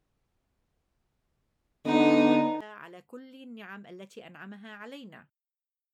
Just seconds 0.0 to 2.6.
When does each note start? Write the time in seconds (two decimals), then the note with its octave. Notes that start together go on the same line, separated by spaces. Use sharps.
1.85 D3 B3 D#4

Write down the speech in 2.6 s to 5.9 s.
على كل النعم التي أنعمها علينا.